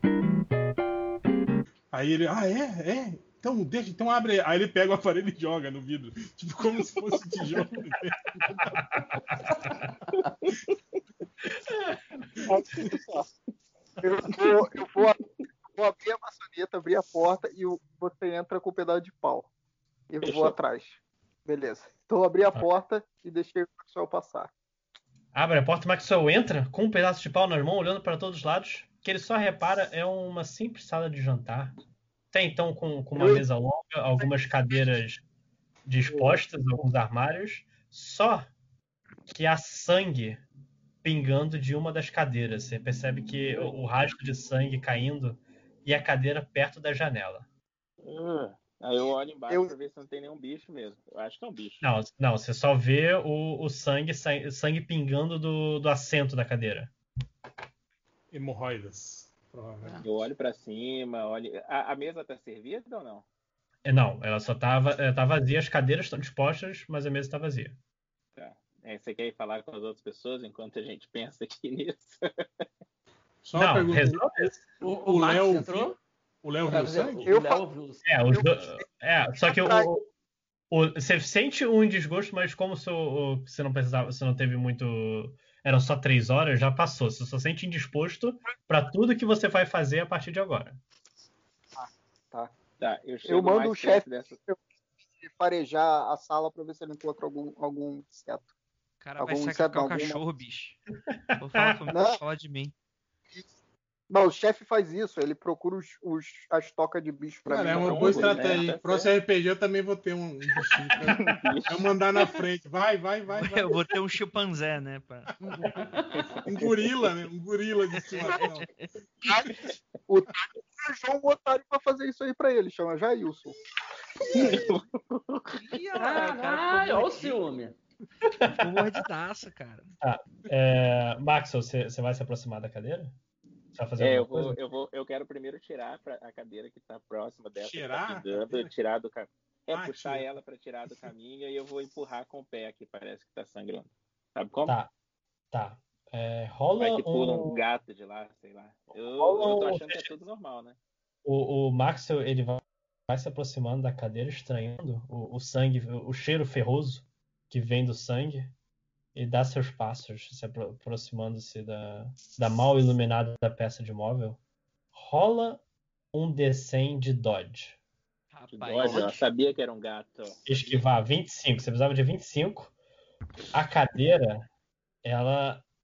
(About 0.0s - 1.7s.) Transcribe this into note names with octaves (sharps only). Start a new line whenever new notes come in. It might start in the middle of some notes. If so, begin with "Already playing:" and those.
G3 D4 E4 A#4
E3 F#3 G3 A3
B2 G#4 D5 D#5
F4 D5 G5
F#3 G3 A#3 C4 G4 G#4
C#3 G3 G#3 A#3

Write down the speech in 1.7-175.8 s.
Aí ele, ah, é? É? Então deixa, então abre. Aí ele pega o aparelho e joga no vidro. Tipo, como se fosse tijolo. Eu vou, eu vou, vou abrir a maçaneta, abrir a porta e o- você entra com o pedaço de pau. Eu Fechou. vou atrás. Beleza. Então eu abri a porta e deixei o Maxwell passar. Abre a porta, o Maxwell entra com um pedaço de pau nas mãos, olhando para todos os lados. Que ele só repara é uma simples sala de jantar. Tem então com, com uma Eu- mesa longa, algumas cadeiras dispostas, alguns armários. Só que há sangue pingando de uma das cadeiras. Você percebe que o, o rastro de sangue caindo e a cadeira perto da janela. Uh, Aí eu olho embaixo Eu- pra ver se não tem nenhum bicho mesmo. Eu acho que é um bicho. Não, não, você só vê o, o sangue, sangue, sangue pingando do, do assento da cadeira. Hemorroidas. provavelmente. Eu olho pra cima, olho. A, a mesa tá servida ou não? É, Não, ela só tava, é, tá vazia, as cadeiras estão dispostas, mas a mesa tá vazia. Tá. É, você quer ir falar com as outras pessoas enquanto a gente pensa aqui nisso? Só uma Não, pergunta. resolve. O, O Max Léo entrou? O Léo viu sangue? o Eu Léo fa- viu É, os Eu- do- é, só que o, o- você sente um desgosto, mas como se o- o- você não precisava, você não teve muito, eram só três horas, já passou. Você só sente indisposto pra tudo que você vai fazer a partir de agora. Tá, eu chego mando o chefe. dessa. Farejar a sala pra ver se ele encontra algum, algum inseto. O cara Algum vai sacrificar o cachorro, bicho. Vou falar, comigo, Não. fala de mim. Não, o chefe faz isso, ele procura os, os- as tocas de bicho pra Cara, mim. é uma pra boa estratégia. né? Tá Próximo RPG eu também vou ter um, um bichinho pra eu mandar na frente. Vai, vai, vai, vai. Eu vou ter um chimpanzé, né? pra- Um gorila, né? Um gorila de estimação. Arranjou um otário pra fazer isso aí pra ele, chama Jailson. O Caralho, olha o ciúme. Ficou mordidaço, cara. É, Maxwell, você, você vai se aproximar da cadeira? Fazer É, eu vou, coisa? eu vou, eu quero primeiro tirar pra- a cadeira que tá próxima dessa. que Tirar? Tá pingando, tirar do caminho. É, Ah, puxar tira. ela pra tirar do caminho e eu vou empurrar com o pé aqui, parece que tá sangrando. Sabe como? Tá. Tá. É, rola Vai que pula um, um gato de lá, sei lá. Eu, Rola eu tô achando que é tudo normal, né? o, o Maxwell ele vai, vai se aproximando da cadeira, estranhando o, o sangue, o, o cheiro ferroso que vem do sangue, e dá seus passos, se apro- aproximando-se da, da mal iluminada peça de móvel. Rola um D100 de Dodge. Que Rapaz, ó, sabia que era um gato. Esquivar 25, você precisava de 25. A cadeira, ela,